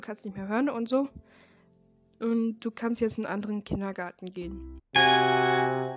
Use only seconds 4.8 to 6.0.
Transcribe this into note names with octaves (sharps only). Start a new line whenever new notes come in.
C3 F#4 G#5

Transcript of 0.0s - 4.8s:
kannst nicht mehr hören und so. Und du kannst jetzt in einen anderen Kindergarten gehen.